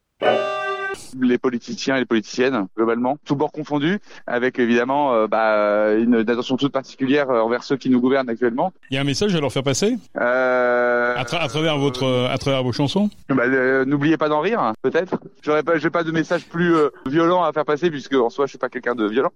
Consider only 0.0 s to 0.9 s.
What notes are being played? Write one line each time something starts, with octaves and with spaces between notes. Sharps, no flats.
G4 D5 D#5 F#5